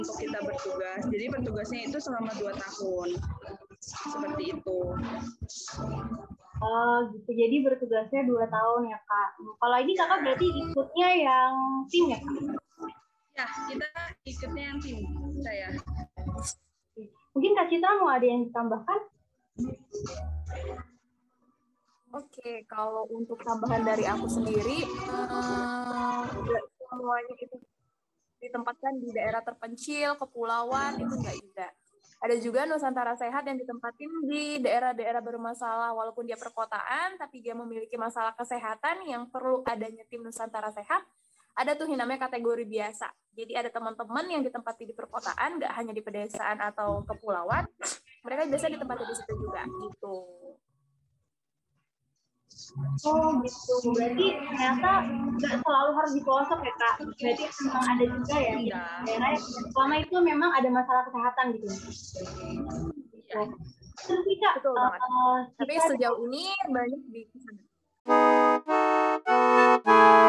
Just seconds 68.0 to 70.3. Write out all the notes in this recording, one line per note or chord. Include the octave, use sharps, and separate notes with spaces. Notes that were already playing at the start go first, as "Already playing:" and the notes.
B3 D#4 G#4
D#4 F#4 A4
B3 F#4 A4 F#5
A5
A3 E4 G#4 G#5